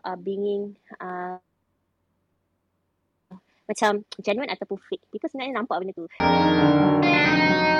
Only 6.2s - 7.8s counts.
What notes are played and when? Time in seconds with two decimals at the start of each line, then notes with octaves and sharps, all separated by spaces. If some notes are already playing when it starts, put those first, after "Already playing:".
Already playing: F2 G#3 D4 A#4
6.36 D#3
6.58 D3
6.80 F#3
7.02 F1 F4
7.13 D4
7.24 F2 D#4
7.36 D#4
7.46 F#3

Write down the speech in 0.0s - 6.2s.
are being uh, macam genuine ataupun fake. People sebenarnya nampak benda tu.